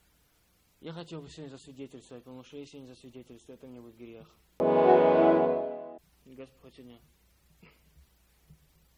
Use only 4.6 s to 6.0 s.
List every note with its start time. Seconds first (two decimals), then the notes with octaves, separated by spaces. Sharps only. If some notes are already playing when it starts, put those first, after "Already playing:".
Already playing: F#2 E3 G#3 B3
4.84 F#4
5.15 E4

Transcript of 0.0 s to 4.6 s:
Я хотел бы сегодня засвидетельствовать, потому что если я не засвидетельствую, это мне будет грех.